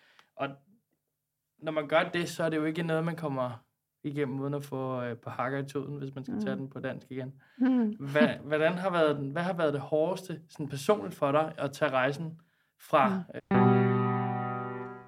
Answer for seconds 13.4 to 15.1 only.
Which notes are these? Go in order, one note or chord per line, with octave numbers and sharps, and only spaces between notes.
B2 G3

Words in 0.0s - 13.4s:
Og når man gør det, så er det jo ikke noget, man kommer igennem uden at få øh, på hakker i tuden, hvis man skal mm. tage den på dansk igen. Mm. Hvad, hvordan har været, hvad har været det hårdeste sådan personligt for dig at tage rejsen fra mm.